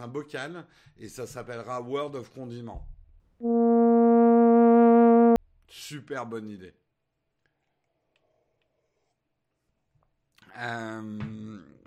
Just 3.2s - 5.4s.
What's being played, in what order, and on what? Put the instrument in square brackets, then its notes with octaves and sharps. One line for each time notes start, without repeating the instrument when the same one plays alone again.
[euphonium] A#3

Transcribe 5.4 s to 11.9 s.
Super bonne idée. Euh,